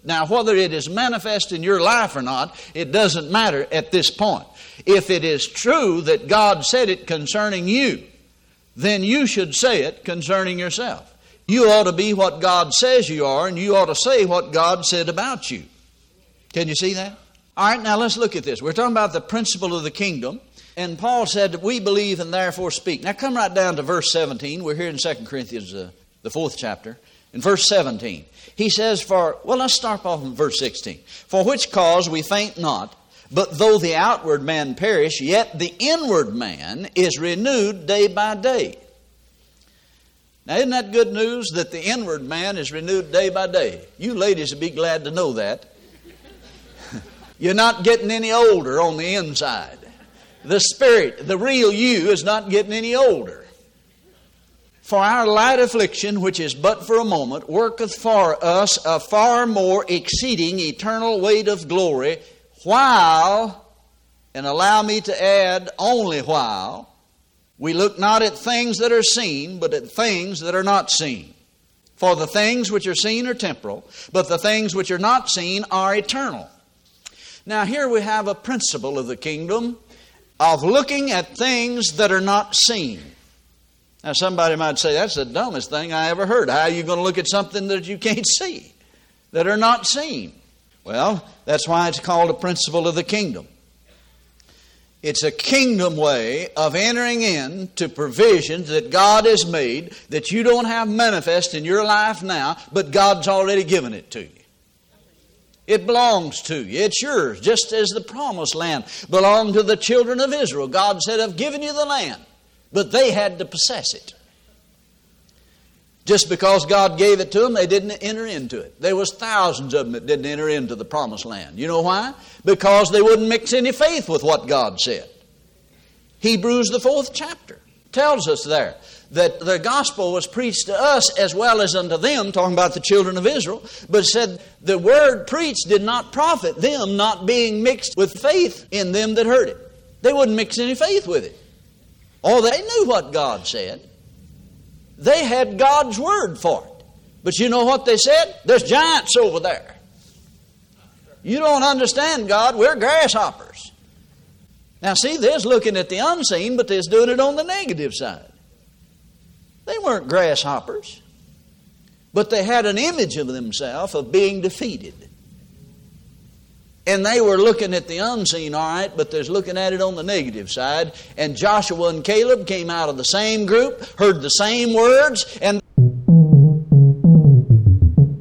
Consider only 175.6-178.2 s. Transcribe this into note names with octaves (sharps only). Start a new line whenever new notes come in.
B2
E3
D#3
C#3
D#3
C#3
E3
D#3
C#3
B2
A2
F#2
E2
C#3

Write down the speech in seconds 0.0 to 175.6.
Now, whether it is manifest in your life or not, it doesn't matter at this point. If it is true that God said it concerning you, then you should say it concerning yourself. You ought to be what God says you are, and you ought to say what God said about you. Can you see that? All right, now let's look at this. We're talking about the principle of the kingdom. And Paul said, We believe and therefore speak. Now come right down to verse 17. We're here in 2 Corinthians, uh, the fourth chapter. In verse 17, he says, For, well, let's start off in verse 16. For which cause we faint not, but though the outward man perish, yet the inward man is renewed day by day. Now, isn't that good news that the inward man is renewed day by day? You ladies would be glad to know that. You're not getting any older on the inside. The spirit, the real you, is not getting any older. For our light affliction, which is but for a moment, worketh for us a far more exceeding eternal weight of glory, while, and allow me to add, only while, we look not at things that are seen, but at things that are not seen. For the things which are seen are temporal, but the things which are not seen are eternal. Now, here we have a principle of the kingdom of looking at things that are not seen. Now, somebody might say, that's the dumbest thing I ever heard. How are you going to look at something that you can't see, that are not seen? Well, that's why it's called a principle of the kingdom. It's a kingdom way of entering into provisions that God has made that you don't have manifest in your life now, but God's already given it to you. It belongs to you. It's yours, just as the promised land belonged to the children of Israel. God said, I've given you the land, but they had to possess it. Just because God gave it to them, they didn't enter into it. There was thousands of them that didn't enter into the promised land. You know why? Because they wouldn't mix any faith with what God said. Hebrews the fourth chapter tells us there that the gospel was preached to us as well as unto them, talking about the children of Israel, but said the word preached did not profit them, not being mixed with faith in them that heard it. They wouldn't mix any faith with it. Oh, they knew what God said. They had God's word for it. But you know what they said? There's giants over there. You don't understand God. We're grasshoppers. Now, see, they're looking at the unseen, but they're doing it on the negative side. They weren't grasshoppers, but they had an image of themselves of being defeated. And they were looking at the unseen, all right, but they're looking at it on the negative side. And Joshua and Caleb came out of the same group, heard the same words, and